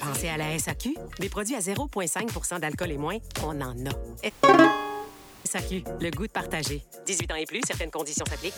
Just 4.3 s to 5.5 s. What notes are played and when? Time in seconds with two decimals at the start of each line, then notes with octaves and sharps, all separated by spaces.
4.43 C#5
4.48 G4
4.54 F4
4.59 E4
4.64 G#4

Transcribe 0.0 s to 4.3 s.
Pensez à la SAQ. Des produits à 0,5% d'alcool et moins, on en a.